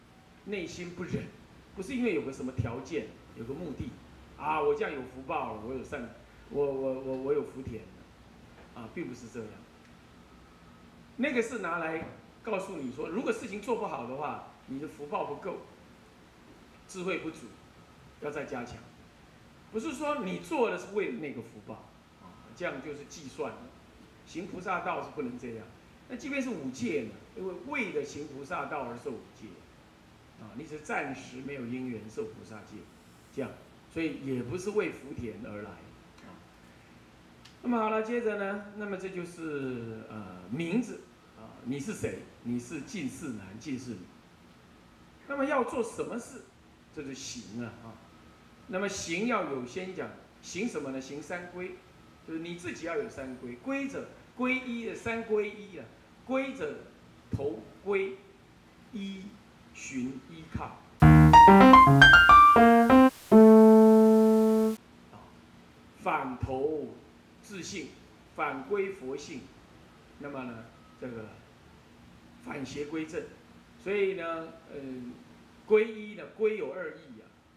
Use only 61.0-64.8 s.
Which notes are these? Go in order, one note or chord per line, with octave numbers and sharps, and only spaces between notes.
D#2
A#5
G3
C4
C6
C#3
G6
F6
D6
A#3
C4
A3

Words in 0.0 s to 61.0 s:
内心不忍，不是因为有个什么条件，有个目的啊，我这样有福报了，我有善，我我我我有福田啊，并不是这样。那个是拿来告诉你说，如果事情做不好的话。你的福报不够，智慧不足，要再加强。不是说你做的是为了那个福报啊，这样就是计算了。行菩萨道是不能这样。那即便是五戒呢，因为为了行菩萨道而受五戒，啊，你只是暂时没有因缘受菩萨戒，这样，所以也不是为福田而来啊。那么好了，接着呢，那么这就是呃名字啊，你是谁？你是近似男，近似女。那么要做什么事？这是行啊啊！那么行要有先讲行什么呢？行三规，就是你自己要有三规。规者归一的三归一啊，规者头归依循依靠